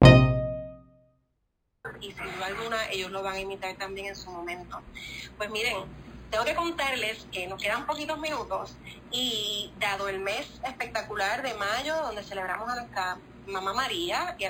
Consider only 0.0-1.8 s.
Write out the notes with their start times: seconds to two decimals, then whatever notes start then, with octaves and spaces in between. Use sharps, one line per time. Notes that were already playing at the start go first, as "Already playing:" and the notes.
0.02 A#1 C3 D#5